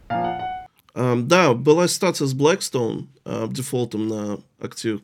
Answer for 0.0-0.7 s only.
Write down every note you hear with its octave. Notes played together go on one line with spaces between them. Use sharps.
A#2 F3 F5
F#5
F#5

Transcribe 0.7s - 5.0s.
Да, была ситуация с Blackstone, дефолтом на активах.